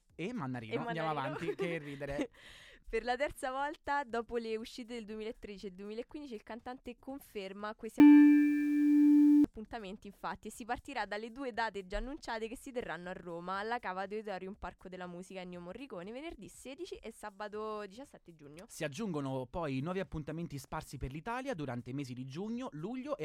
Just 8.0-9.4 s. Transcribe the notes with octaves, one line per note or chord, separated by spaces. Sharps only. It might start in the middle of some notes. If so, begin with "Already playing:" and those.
Already playing: D4